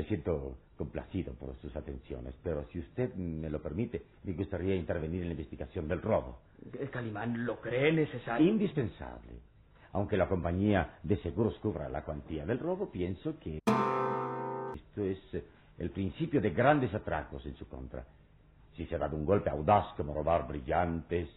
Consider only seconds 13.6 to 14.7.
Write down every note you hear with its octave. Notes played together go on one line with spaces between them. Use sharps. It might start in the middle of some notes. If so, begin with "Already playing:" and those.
C3 E3 A3 B3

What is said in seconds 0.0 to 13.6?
siento complacido por sus atenciones, pero si usted me lo permite, me gustaría intervenir en la investigación del robo. Calimán, ¿lo cree necesario? Indispensable. Aunque la compañía de seguros cubra la cuantía del robo, pienso que